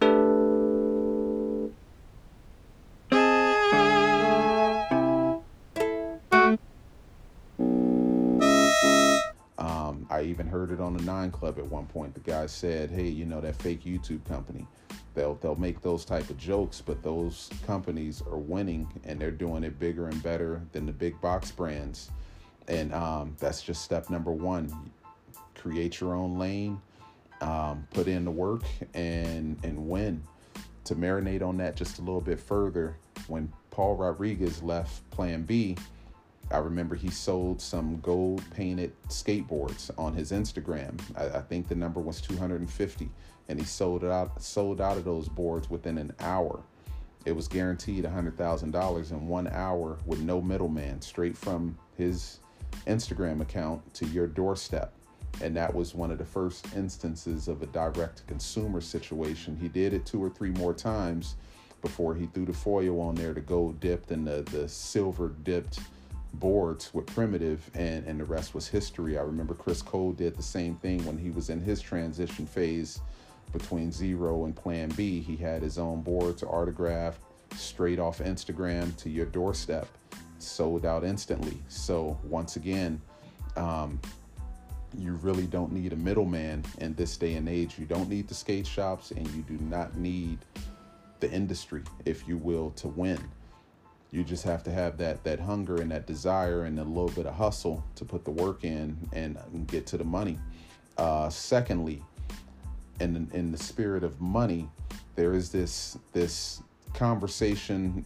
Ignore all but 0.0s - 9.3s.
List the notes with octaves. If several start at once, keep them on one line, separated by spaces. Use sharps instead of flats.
A3 D4 G4 A4 B4
C4 G#4 D#5 A5
G#2 D3 E5 G#5
A3
C3 E4
E4 A4
A3 F#4
B1
C#2 D#5 E5
C#2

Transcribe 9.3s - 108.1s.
Um, I even heard it on the Nine Club at one point. The guy said, "Hey, you know that fake YouTube company? They'll they'll make those type of jokes, but those companies are winning and they're doing it bigger and better than the big box brands." And um, that's just step number one: create your own lane, um, put in the work, and and win. To marinate on that just a little bit further, when Paul Rodriguez left Plan B, I remember he sold some gold painted skateboards on his Instagram. I, I, think the number was 250, and he sold it out sold out of those boards within an hour. It was guaranteed $100,000 in one hour with no middleman, straight from his Instagram account to your doorstep. And that was one of the first instances of a direct consumer situation. He did it two or three more times before he threw the foil on there, the gold dipped and the, the silver dipped boards with primitive and, and the rest was history. I remember Chris Cole did the same thing when he was in his transition phase between zero and plan B. He had his own boards autographed straight off Instagram to your doorstep, sold out instantly. So once again, um, you really don't need a middleman in this day and age. You don't need the skate shops and you do not need the industry, if you will, to win. You just have to have that that hunger and that desire and a little bit of hustle to put the work in and, get to the money. Uh, secondly, in in the spirit of money, there is this this conversation.